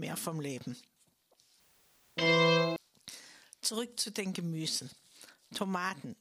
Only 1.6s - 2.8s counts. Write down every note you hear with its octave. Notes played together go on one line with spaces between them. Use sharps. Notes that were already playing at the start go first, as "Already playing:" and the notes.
E3 C5